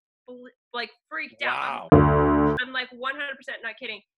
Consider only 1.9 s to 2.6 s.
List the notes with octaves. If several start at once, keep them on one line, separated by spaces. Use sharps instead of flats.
D2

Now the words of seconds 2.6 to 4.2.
I'm, I'm like 100 percent not kidding.